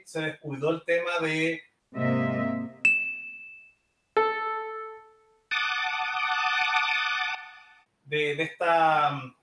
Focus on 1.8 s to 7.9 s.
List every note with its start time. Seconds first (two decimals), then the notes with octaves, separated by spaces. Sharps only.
1.95 G#2 C3 A#3 C4 D#5 E5
2.85 E7
4.17 A4
5.51 F#5 A5 D6 D#6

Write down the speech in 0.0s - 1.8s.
Se descuidó el tema de,